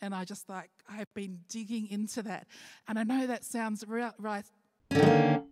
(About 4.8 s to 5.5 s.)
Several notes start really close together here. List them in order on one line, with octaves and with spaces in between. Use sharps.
C#4 D3 D#3 G#3 A#3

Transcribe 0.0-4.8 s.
And I just like, I've been digging into that. And I know that sounds right